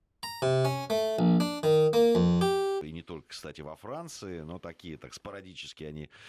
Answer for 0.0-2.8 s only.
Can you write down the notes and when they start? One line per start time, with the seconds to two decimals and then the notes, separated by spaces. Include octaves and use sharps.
0.23 A#5
0.42 C3
0.65 C#4
0.90 A3
1.19 A#1
1.40 D4
1.63 D#3
1.93 A#3
2.15 F2
2.41 G4